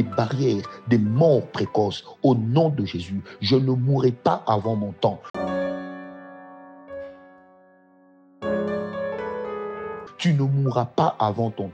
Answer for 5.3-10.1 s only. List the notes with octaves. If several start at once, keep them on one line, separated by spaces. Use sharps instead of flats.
F#3 C#4 F#4 D5
C#5
D5
C#5
G#2 F3 G#3 D4 C#5
D5
C#5
A4
B4
G#4
G#4
A4
G#4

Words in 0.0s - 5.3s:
barrières des morts précoces au nom de Jésus. Je ne mourrai pas avant mon temps.